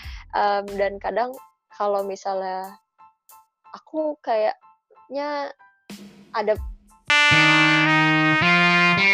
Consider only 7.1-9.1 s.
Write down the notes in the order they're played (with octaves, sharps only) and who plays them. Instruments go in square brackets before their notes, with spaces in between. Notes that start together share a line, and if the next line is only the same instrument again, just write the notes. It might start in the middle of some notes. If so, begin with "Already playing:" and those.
Already playing: [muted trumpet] D4
[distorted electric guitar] D#3
[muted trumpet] D#4
[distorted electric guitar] F3 [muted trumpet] F4
[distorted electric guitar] G3